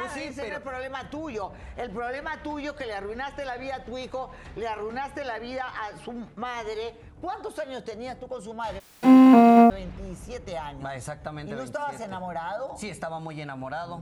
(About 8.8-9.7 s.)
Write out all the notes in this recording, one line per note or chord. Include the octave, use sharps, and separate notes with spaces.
C4
A#3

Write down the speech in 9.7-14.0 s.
27 años. Ah, Exactamente. ¿Y no estabas 27. enamorado? Sí, estaba muy enamorado.